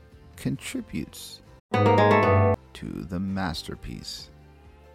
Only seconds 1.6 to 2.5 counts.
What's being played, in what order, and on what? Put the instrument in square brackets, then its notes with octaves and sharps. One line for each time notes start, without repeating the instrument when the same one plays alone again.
[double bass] G#2 [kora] B3
[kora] A#3
G#3
A3
[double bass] G2 [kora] B3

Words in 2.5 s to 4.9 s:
to the masterpiece.